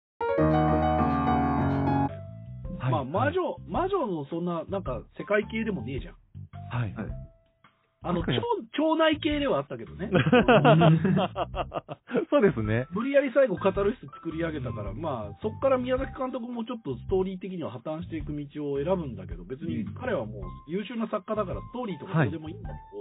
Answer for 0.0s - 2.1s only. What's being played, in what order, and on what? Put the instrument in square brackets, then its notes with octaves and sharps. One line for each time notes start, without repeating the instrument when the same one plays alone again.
[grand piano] A#4
C#5
D#2 D#3 D#5
F#5
D#2 D#3 D#5
F#5
D#2 C#3
D#2 C#3 F#5
F#1 F#2 C#3
C#3 G#5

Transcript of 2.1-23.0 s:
はいまあ、魔女、魔女のそんな、なんか、世界系でもねえじゃん。はい。はいあの、確か町町内系ではあったけどね。そうですね。無理やり最後カタルシス作り上げたから、まあ、そっから宮崎監督もちょっとストーリー的には破綻していく道を選ぶんだけど、別に彼はもう優秀な作家だからストーリーとかどうでもいいんだけ